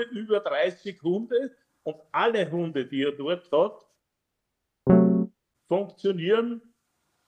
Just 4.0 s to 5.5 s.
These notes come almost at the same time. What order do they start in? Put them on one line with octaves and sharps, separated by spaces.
C3 F#3 A3